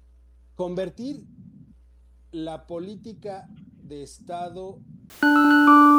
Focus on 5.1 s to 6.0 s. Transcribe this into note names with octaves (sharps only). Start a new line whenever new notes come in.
D4 F#6
E6
D4
F#6
D4 D6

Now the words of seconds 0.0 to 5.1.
convertir la política de Estado,